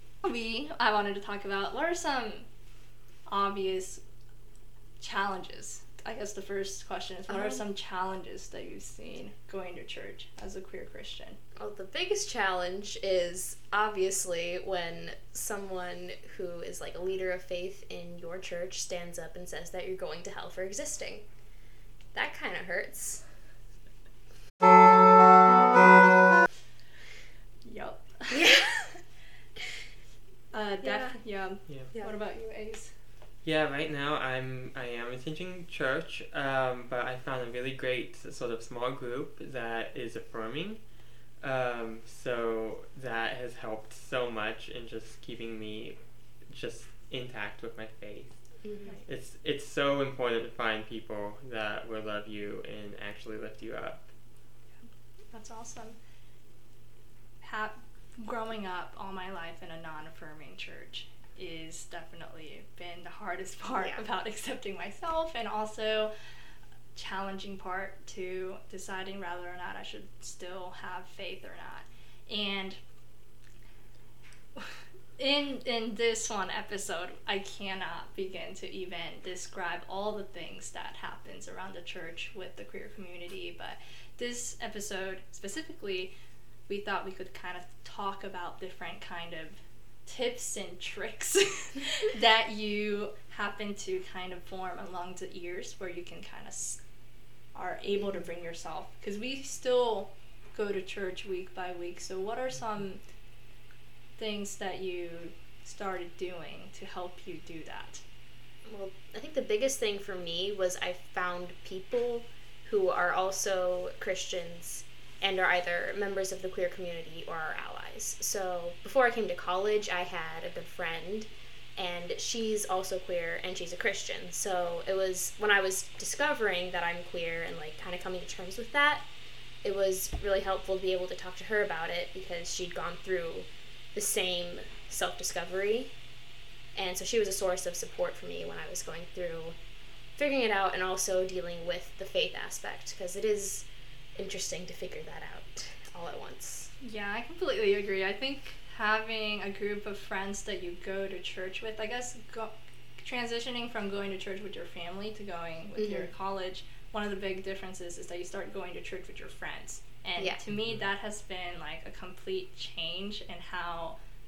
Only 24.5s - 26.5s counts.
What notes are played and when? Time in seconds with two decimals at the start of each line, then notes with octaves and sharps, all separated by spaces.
24.62 F#3 A4
24.90 F#3
25.18 F#4
25.47 B3
25.74 F#3 B4
26.02 F#3
26.31 F4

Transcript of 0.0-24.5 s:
we I wanted to talk about what are some obvious challenges I guess the first question is what um, are some challenges that you've seen going to church as a queer Christian? Well, the biggest challenge is obviously when someone who is like a leader of faith in your church stands up and says that you're going to hell for existing. That kind of hurts.